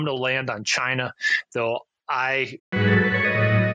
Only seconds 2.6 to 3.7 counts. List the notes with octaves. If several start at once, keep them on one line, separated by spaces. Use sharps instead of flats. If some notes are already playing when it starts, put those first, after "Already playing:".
G#2 F#3 B4
A4
B4
C#5
D#5
A2 F#3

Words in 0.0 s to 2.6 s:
gonna land on China, though I